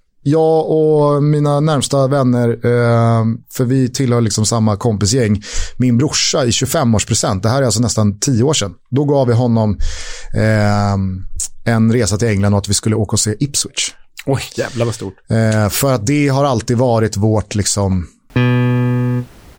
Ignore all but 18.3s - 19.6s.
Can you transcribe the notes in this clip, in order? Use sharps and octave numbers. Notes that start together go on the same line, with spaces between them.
B2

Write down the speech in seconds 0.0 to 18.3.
jag och mina närmsta vänner, eh, för vi tillhör liksom samma kompisgäng, min brorsa i 25-årspresent. Det här är alltså nästan 10 år sedan. Då gav vi honom en resa till England och att vi skulle åka och se Ipswich. Oj, jävlar vad stort. för att det har alltid varit vårt, liksom,